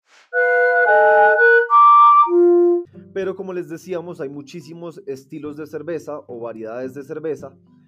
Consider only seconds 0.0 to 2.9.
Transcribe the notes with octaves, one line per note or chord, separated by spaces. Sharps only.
B4 F5 F6 F#6
A4 D#5 G#5 F#6
A#4 F#6
A#5 D6
F4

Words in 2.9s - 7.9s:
pero como les decíamos hay muchísimos estilos de cerveza o variedades de cerveza